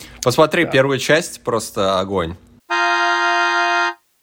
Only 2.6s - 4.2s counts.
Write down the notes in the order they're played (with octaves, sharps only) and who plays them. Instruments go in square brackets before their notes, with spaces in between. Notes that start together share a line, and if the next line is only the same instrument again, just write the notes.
[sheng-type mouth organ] F4 F5 G#5 A#5 D#6 G6